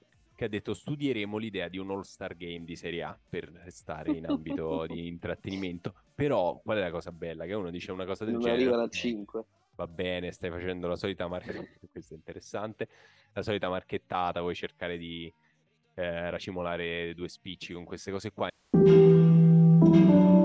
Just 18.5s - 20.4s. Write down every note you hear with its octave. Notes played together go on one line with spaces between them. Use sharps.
E3 G4
F#3 E4
D4